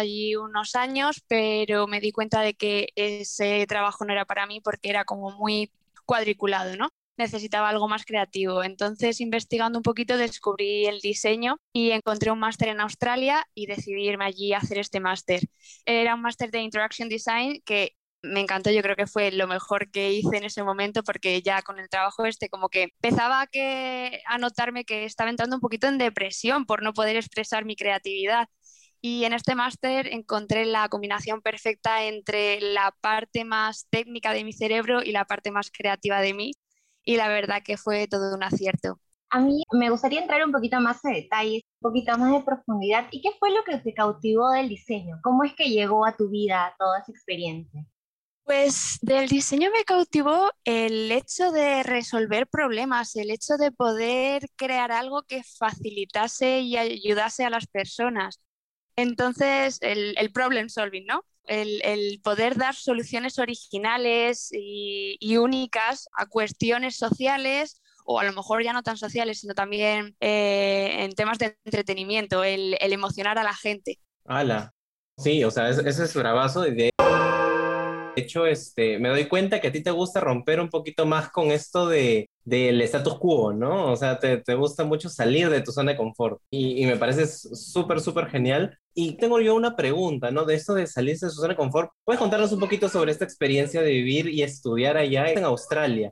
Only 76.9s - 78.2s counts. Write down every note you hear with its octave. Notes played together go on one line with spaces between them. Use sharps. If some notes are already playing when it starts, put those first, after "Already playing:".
E3 A#4 C5 D6 G6